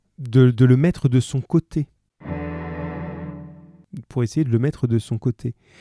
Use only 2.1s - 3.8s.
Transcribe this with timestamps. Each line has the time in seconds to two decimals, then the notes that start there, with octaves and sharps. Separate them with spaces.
2.23 E2 D3 F#3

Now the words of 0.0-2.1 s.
de le mettre de son côté